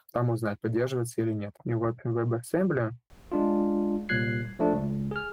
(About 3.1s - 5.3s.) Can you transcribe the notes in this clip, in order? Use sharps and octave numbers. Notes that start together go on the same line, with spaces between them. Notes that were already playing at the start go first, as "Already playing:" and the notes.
G#3 D4 F4
C2 A#2 F#6 G#6 C7
F3 A3 D4
C#2
G#4 F6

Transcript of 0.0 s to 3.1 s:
там узнать, поддерживается или нет. И вот WebAssembly,